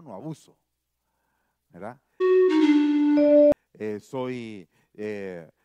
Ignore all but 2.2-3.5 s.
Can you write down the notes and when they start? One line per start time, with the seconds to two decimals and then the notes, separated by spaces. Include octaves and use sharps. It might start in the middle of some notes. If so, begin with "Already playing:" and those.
Already playing: F#4
2.49 D#4
2.61 D4
3.17 D5